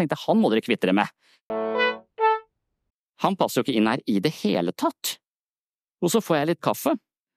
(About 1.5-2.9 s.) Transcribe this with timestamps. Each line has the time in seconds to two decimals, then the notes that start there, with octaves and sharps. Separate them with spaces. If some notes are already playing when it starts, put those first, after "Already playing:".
Already playing: A2 F#3 A3
1.76 B4
2.19 A4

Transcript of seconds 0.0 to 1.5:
jeg tenkte han må dere kvitte dere med,